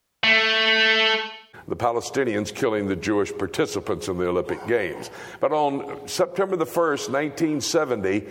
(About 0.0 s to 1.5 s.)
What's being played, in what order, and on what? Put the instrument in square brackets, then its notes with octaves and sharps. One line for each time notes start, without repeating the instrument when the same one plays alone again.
[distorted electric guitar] A3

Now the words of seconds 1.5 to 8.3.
the Palestinians killing the Jewish participants in the Olympic Games. But on September the 1st, 1970,